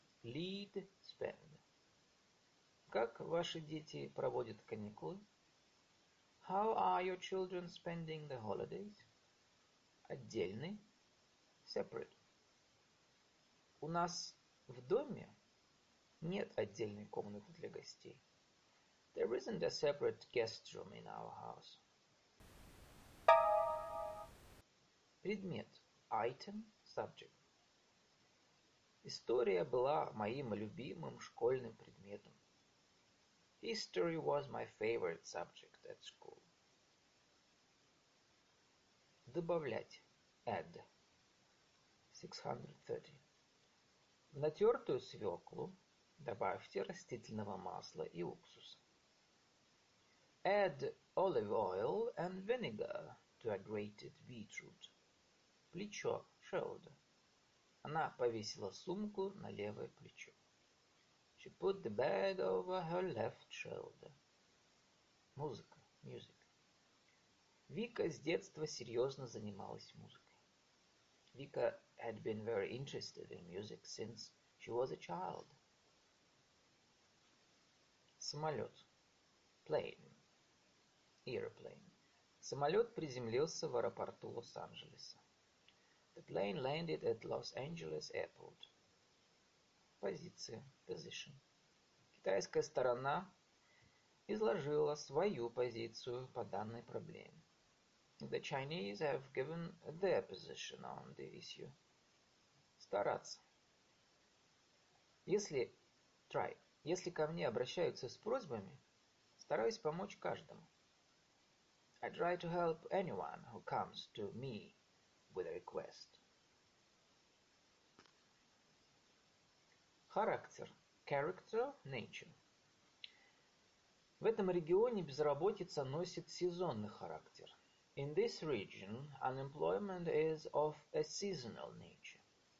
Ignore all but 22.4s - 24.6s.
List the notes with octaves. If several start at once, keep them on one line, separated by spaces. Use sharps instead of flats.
D#5 E5 G#5 A#5 D6 D#6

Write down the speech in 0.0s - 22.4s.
Lead, spend. Как ваши дети проводят каникулы? How are your children spending the holidays? Отдельный. Separate. У нас в доме нет отдельной комнаты для гостей. There isn't a separate guest room in our house.